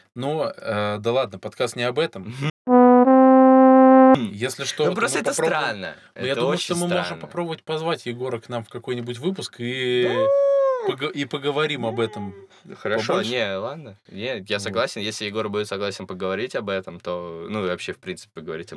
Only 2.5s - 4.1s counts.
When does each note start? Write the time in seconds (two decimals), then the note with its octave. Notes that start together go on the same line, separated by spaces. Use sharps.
2.69 B3
3.06 C4